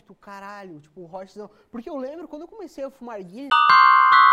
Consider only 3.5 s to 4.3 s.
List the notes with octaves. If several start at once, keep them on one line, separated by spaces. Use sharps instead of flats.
A#5 D6 D#6 F#6 F#7
C6 C#6 F6 G6 C7
C#6 D#6 E6 F#6 B6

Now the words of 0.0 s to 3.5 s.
que tu, caralho, tipo, rochas Porque eu lembro quando eu comecei a fumar guile,